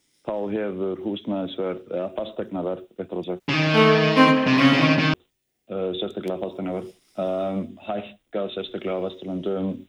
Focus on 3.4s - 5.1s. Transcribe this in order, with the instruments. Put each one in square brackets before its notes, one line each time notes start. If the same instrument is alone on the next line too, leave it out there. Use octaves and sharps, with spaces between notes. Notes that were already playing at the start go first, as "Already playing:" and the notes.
[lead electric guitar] C#3
D#3
[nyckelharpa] A3
C4
[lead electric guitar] C3
[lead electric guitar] C#3 [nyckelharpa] C#4
[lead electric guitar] C#3
D#3
D#3